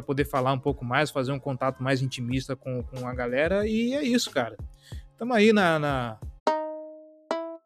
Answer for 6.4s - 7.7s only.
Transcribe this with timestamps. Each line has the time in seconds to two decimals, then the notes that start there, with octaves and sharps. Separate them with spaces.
6.47 D#4
7.31 E4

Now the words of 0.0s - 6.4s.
poder falar um pouco mais, fazer um contato mais intimista com, com a galera. E é isso, cara. Estamos aí na, na,